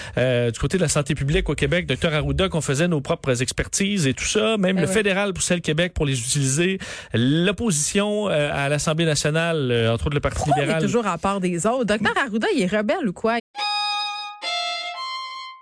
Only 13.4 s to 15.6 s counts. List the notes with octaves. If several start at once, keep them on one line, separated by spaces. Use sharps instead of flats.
G#5 D#6
E5 F5
C6 C#6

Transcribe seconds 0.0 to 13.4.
euh, du côté de la santé publique au Québec, docteur Arruda, qu'on faisait nos propres expertises et tout ça. Même Ah le ouais. fédéral poussait le Québec pour les utiliser. L'opposition euh, à l'Assemblée nationale, euh, entre autres le Parti Pourquoi on est libéral. toujours à part des autres? Docteur Arruda, il est rebelle ou quoi?